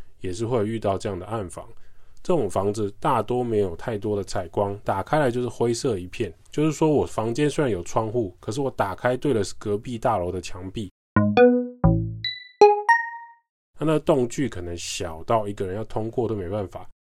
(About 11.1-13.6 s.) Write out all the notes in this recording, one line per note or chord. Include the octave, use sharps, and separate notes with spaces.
G#2
B3
A1
B6
G#4
A#5